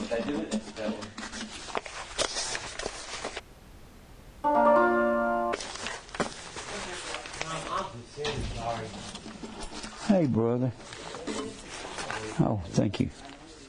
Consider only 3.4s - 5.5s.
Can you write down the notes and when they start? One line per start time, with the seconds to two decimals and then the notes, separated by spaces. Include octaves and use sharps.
4.44 D4
4.55 A#3
4.65 D5
4.76 F4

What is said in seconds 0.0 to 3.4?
if they do it, that's that one.